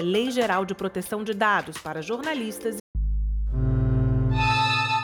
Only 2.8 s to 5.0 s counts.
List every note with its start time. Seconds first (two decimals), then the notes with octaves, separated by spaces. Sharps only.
2.95 G#1
3.50 A2 C3
4.36 A5 D#6 E6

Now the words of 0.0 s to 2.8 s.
Lei Geral de Proteção de Dados para jornalistas